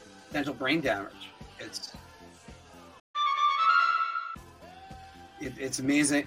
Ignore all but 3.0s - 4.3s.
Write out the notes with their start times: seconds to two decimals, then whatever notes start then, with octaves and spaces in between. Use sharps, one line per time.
3.15 D6
3.25 C#6
3.36 D6
3.48 C#6
3.58 E6
3.68 F6
3.79 E6